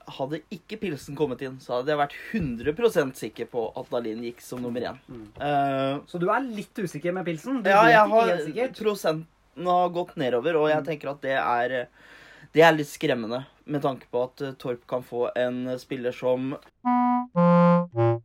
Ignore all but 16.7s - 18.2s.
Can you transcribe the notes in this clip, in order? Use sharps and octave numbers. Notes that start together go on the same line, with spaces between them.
B3
F3
A#2